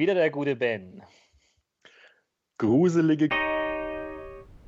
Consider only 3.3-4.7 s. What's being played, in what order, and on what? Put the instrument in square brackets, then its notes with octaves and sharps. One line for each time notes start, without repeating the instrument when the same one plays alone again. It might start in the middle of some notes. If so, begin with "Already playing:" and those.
[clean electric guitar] D#4 [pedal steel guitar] G4 C#5 D#5